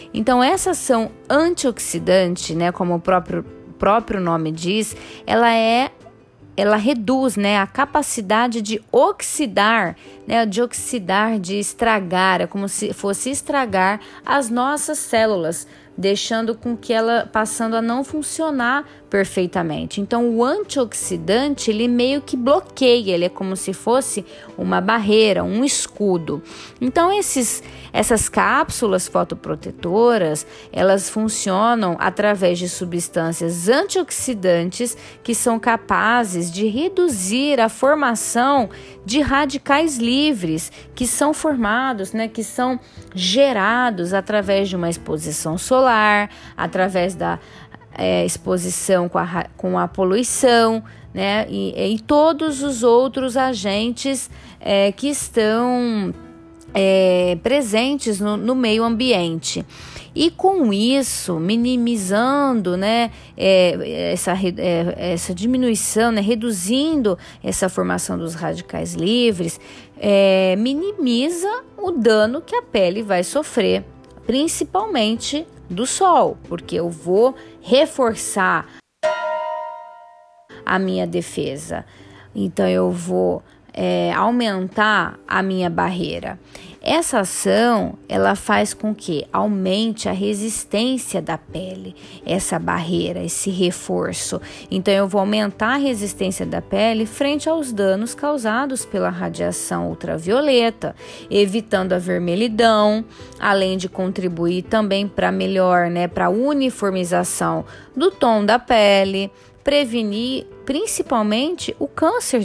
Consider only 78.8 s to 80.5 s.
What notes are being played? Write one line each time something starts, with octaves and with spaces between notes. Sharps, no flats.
D#5 F5 A#5 B5